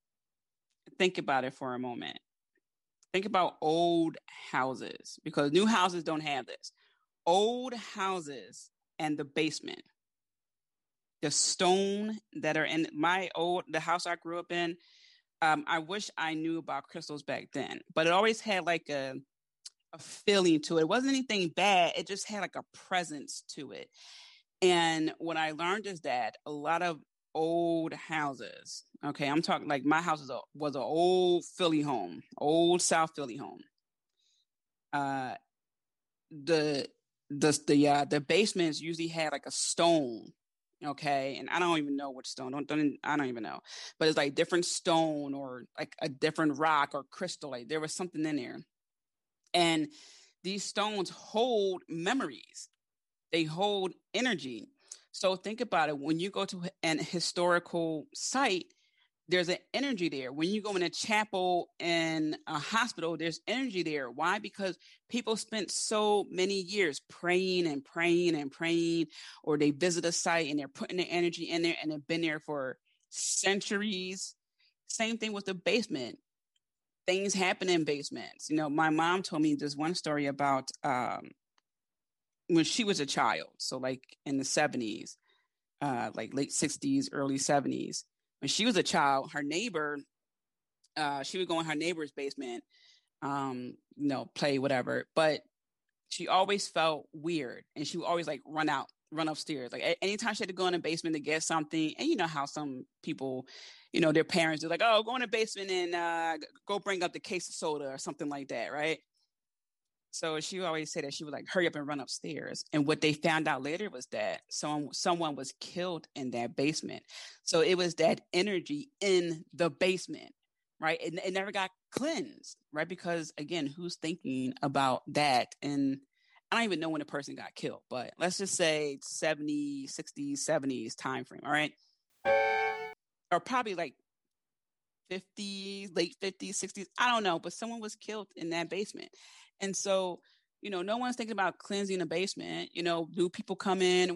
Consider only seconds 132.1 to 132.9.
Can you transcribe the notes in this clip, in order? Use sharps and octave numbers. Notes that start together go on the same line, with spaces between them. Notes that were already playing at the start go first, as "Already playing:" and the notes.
A4 C#5 F#5 G5